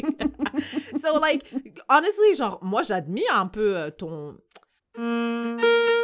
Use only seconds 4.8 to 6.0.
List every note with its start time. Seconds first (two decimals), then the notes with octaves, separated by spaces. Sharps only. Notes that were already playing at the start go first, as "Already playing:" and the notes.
4.98 A#3
5.60 A#4